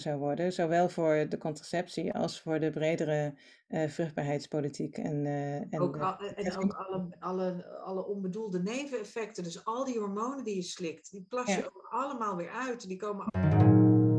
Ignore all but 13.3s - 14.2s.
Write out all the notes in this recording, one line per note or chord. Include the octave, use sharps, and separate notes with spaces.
F#2
D#3
G#2
A#2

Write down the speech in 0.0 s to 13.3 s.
zou worden, zowel voor de contraceptie als voor de bredere uh, vruchtbaarheidspolitiek. En, uh, en, ook, al, en ook alle, alle, alle onbedoelde neveneffecten, dus al die hormonen die je slikt, die plas je ja. ook allemaal weer uit. Die komen